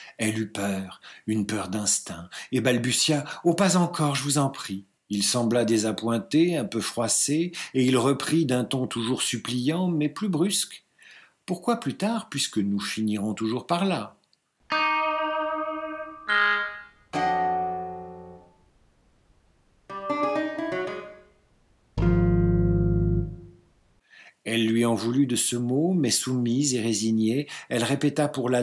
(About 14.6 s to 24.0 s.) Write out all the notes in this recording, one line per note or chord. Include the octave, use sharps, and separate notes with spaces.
D#4 D6 D#6 G6
G#3 F6 G7
F2 F#3 D4 D#5 F#5
G3
D4
G#4
D#4
E4
F#3
G#3
G#1 F3